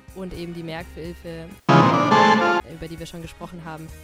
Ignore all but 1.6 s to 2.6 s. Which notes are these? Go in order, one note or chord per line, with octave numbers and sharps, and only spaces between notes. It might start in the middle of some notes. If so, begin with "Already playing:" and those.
C#3 E3 F3 G#3 B3 D#4
A#2 C4
D4
G#3 A3 A4 C5
F4